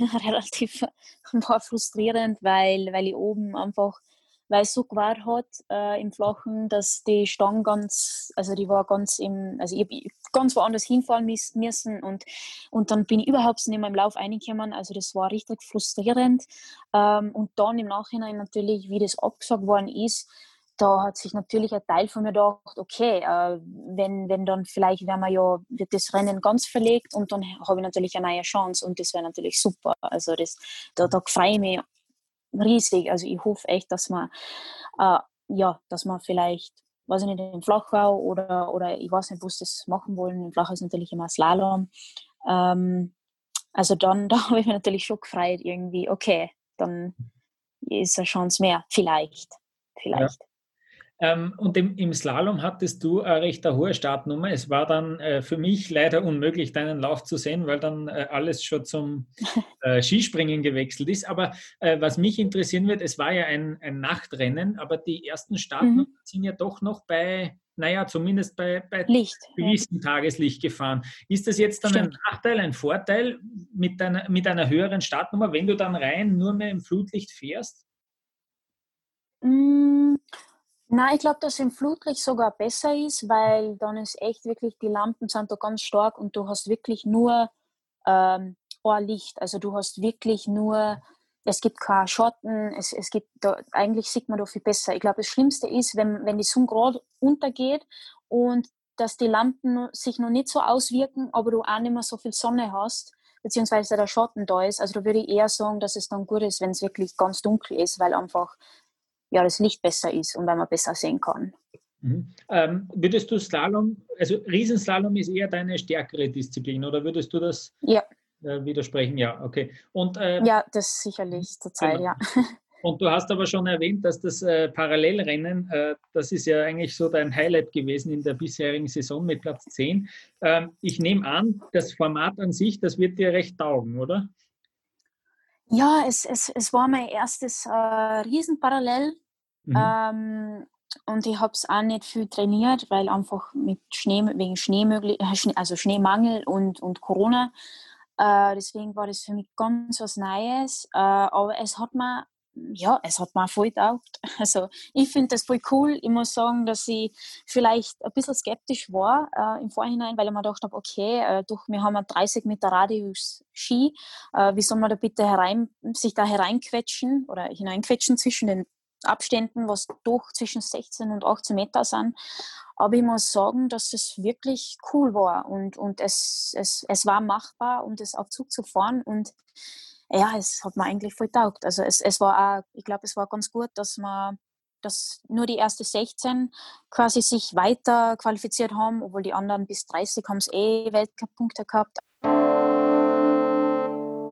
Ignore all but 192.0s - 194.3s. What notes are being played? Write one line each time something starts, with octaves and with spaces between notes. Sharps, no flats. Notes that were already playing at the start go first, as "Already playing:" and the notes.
D3 A3 C4 D4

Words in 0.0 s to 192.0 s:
relativ war frustrierend, weil, weil ich oben einfach weil es so gewahrt hat äh, im Flachen, dass die Stange ganz, also die war ganz im, also ich ganz woanders hinfahren müssen und, und dann bin ich überhaupt nicht mehr im Lauf reingekommen, also das war richtig frustrierend ähm, und dann im Nachhinein natürlich, wie das abgesagt worden ist, da hat sich natürlich ein Teil von mir gedacht, okay, äh, wenn, wenn dann vielleicht werden wir ja, wird das Rennen ganz verlegt und dann habe ich natürlich eine neue Chance und das wäre natürlich super. Also das, da, da freue ich mich riesig. Also ich hoffe echt, dass man, äh, ja, dass man vielleicht, weiß ich nicht, im Flachbau oder, oder ich weiß nicht, wo sie das machen wollen. Im Flach ist natürlich immer Slalom. Ähm, also dann, da habe ich mich natürlich schon gefreut, irgendwie, okay, dann ist eine Chance mehr, vielleicht. Vielleicht. Ja. Ähm, und im, im, Slalom hattest du eine recht eine hohe Startnummer. Es war dann äh, für mich leider unmöglich, deinen Lauf zu sehen, weil dann äh, alles schon zum äh, Skispringen gewechselt ist. Aber äh, was mich interessieren wird, es war ja ein, ein Nachtrennen, aber die ersten Startnummern mhm. sind ja doch noch bei, naja, zumindest bei, bei Licht, gewissen ja. Tageslicht gefahren. Ist das jetzt dann Stimmt. ein Nachteil, ein Vorteil mit, deiner, mit einer höheren Startnummer, wenn du dann rein nur mehr im Flutlicht fährst? Mhm. Nein, ich glaube, dass im Flutlicht sogar besser ist, weil dann ist echt wirklich, die Lampen sind da ganz stark und du hast wirklich nur ähm, ein Licht. Also du hast wirklich nur, es gibt keine Schatten, es, es gibt da, eigentlich sieht man da viel besser. Ich glaube, das Schlimmste ist, wenn, wenn die Sonne gerade untergeht und dass die Lampen sich noch nicht so auswirken, aber du auch nicht mehr so viel Sonne hast, beziehungsweise der Schatten da ist. Also da würde ich eher sagen, dass es dann gut ist, wenn es wirklich ganz dunkel ist, weil einfach ja, das Licht besser ist und weil man besser sehen kann. Mhm. Ähm, würdest du Slalom, also Riesenslalom ist eher deine stärkere Disziplin oder würdest du das ja. äh, widersprechen? Ja, okay. Und, äh, ja, das sicherlich zur Zeit, genau. ja. Und du hast aber schon erwähnt, dass das äh, Parallelrennen, äh, das ist ja eigentlich so dein Highlight gewesen in der bisherigen Saison mit Platz 10. Ähm, ich nehme an, das Format an sich, das wird dir recht taugen, oder? Ja, es, es, es war mein erstes äh, Riesenparallel. Mhm. Ähm, und ich habe es auch nicht viel trainiert, weil einfach mit Schnee, wegen äh, also Schneemangel und, und Corona. Äh, deswegen war das für mich ganz was Neues. Äh, aber es hat mir ja, es hat mir voll taugt. Also ich finde das voll cool. Ich muss sagen, dass ich vielleicht ein bisschen skeptisch war äh, im Vorhinein, weil ich mir gedacht habe, okay, äh, durch, wir haben einen 30 Meter Radius Ski, äh, wie soll man da bitte herein, sich da hereinquetschen oder hineinquetschen zwischen den Abständen, was doch zwischen 16 und 18 Meter sind. Aber ich muss sagen, dass es wirklich cool war und, und es, es, es war machbar, um das auf Zug zu fahren und ja, es hat mir eigentlich voll taugt. Also es, es war auch, ich glaube, es war ganz gut, dass man dass nur die erste 16 quasi sich weiter qualifiziert haben, obwohl die anderen bis 30 haben es eh Weltcup-Punkte gehabt,